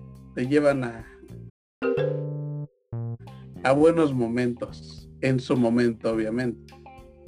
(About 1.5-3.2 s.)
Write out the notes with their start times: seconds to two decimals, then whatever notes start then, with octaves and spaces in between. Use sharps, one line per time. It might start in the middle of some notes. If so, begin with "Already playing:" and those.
1.82 C4 G4 A#4 B4
1.97 D3 G#4 B4 C5
2.93 A#2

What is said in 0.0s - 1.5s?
te llevan a,